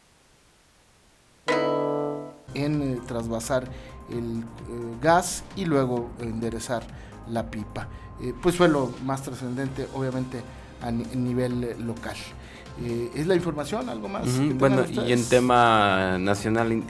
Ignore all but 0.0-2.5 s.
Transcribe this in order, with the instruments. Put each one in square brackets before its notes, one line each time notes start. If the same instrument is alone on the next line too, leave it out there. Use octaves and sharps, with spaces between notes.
[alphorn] D3 [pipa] B3 D#4 E4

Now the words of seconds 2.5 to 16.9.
en trasvasar el eh, gas y luego enderezar la pipa. Eh, pues fue lo más trascendente, obviamente, a nivel eh, local. ¿Es la información? ¿Algo más? bueno, y en tema nacional